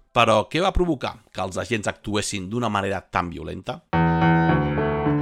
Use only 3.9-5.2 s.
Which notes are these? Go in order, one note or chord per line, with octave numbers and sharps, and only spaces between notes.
E2
E2
D2
A3
D3